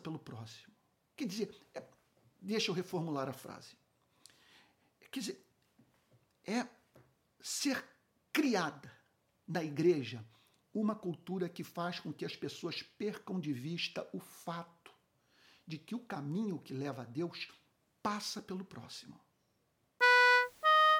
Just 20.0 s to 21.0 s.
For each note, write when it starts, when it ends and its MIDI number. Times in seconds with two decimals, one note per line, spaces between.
20.02 20.42 71
20.64 20.96 75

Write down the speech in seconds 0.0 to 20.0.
pelo próximo. Quer dizer, é, deixa eu reformular a frase. Quer dizer, é ser criada na igreja uma cultura que faz com que as pessoas percam de vista o fato de que o caminho que leva a Deus passa pelo próximo.